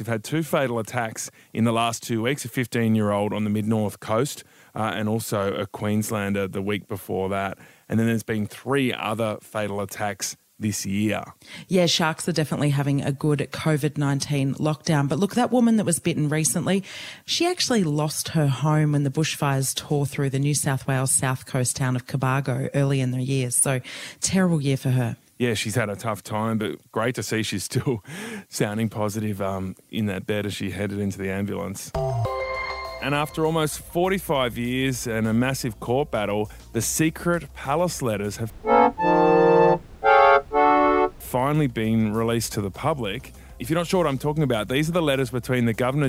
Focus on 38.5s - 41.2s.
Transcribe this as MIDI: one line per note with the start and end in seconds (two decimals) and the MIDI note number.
38.66 38.86 58
38.66 38.86 59
38.66 38.86 61
38.66 38.86 69
38.99 39.73 51
38.99 39.73 53
38.99 39.73 81
40.05 40.36 68
40.05 40.36 69
40.05 40.36 73
40.05 40.36 77
40.05 40.36 79
40.53 41.04 62
40.53 41.04 66
40.53 41.04 69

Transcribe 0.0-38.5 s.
We've had two fatal attacks in the last two weeks a 15 year old on the mid north coast, uh, and also a Queenslander the week before that. And then there's been three other fatal attacks this year. Yeah, sharks are definitely having a good COVID 19 lockdown. But look, that woman that was bitten recently, she actually lost her home when the bushfires tore through the New South Wales south coast town of Cobargo early in the year. So, terrible year for her. Yeah, she's had a tough time, but great to see she's still sounding positive um, in that bed as she headed into the ambulance. And after almost 45 years and a massive court battle, the secret palace letters have